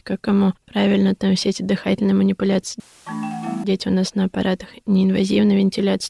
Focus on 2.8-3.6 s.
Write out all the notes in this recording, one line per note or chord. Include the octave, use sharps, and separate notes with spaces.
E3 A3 D4 A5
G5
F#5
G3 B3 E4 F#5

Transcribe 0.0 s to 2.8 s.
как ему правильно там все эти дыхательные манипуляции.